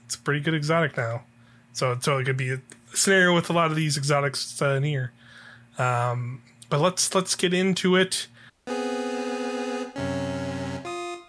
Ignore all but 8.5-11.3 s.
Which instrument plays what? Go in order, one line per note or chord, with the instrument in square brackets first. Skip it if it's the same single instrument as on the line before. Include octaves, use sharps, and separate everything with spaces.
[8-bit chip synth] B3 C4 G#4
F#2 C3 C#4
F4 D#6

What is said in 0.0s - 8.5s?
It's a pretty good exotic now. So so it could be a scenario with a lot of these exotics uh, in here. Um, but let's let's get into it.